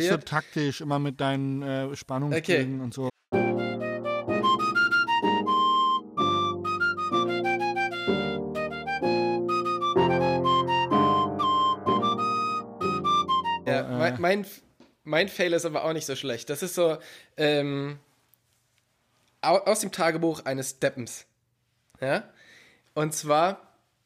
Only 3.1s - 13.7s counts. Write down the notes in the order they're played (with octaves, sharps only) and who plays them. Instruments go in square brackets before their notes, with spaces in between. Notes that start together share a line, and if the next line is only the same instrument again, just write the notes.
[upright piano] A#1 A#2 G3 C4 [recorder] G5
[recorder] F5
D#5
D5
[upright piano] C2 A#2 G#3 [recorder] D#5
[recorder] C6
D#6
F6
F6
A#5
[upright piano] G#2 G3 A#3 D#4 G#4 [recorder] A#5
[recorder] C6
[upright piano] G1 G2 F3 [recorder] D6
[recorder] D#6
F6
D#6
[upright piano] A#2 F3 C4 F4 [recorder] D6
[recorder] F5
G5
G#5
G5
F5
[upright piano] D#2 D3 G3 A#3
[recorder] D#5
F5
G5
[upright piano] A#2 F3 C4 [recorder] G#5
[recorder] D#6
D#6
D6
[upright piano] F2 C3 F3 C4 [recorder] A#5
[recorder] G5
G#5
C6
A#5
[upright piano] G2 D3 G#3 D#4 [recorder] C6
[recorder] D6
C6
[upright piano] A#1 G#2 G3 A#3 [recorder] C6
[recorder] D6
D#6
[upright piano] F2 D3 G3 [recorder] D#6
[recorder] D6
C6
A#5